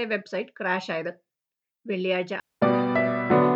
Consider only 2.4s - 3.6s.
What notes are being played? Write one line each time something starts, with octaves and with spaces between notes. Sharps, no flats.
B2 G3 B3 D5
E5
D3 F#3 B3 D4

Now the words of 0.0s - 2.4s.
A website crash ആയത് വെള്ളിയാഴ്ച